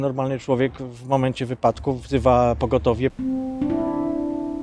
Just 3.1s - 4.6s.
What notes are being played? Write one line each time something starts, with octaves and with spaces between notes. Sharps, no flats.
C4
D4
E4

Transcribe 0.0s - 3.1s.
normalny człowiek w momencie wypadku wzywa pogotowie,